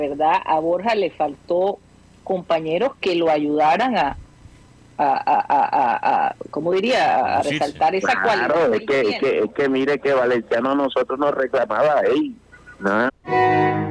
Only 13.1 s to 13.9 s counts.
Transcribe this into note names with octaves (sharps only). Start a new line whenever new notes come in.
G#2 D#3 F#4 B4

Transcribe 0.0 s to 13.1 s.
verdad a Borja le faltó compañeros que lo ayudaran a, a, a, a, ¿cómo diría? A resaltar esa cualidad. Claro, es que, es que, es que mire que Valenciano a nosotros nos reclamaba, hey, Nada,